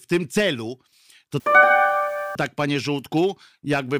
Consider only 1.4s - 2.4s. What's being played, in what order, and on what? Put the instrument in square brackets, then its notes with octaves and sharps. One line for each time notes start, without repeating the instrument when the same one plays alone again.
[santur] D5
F#5
G5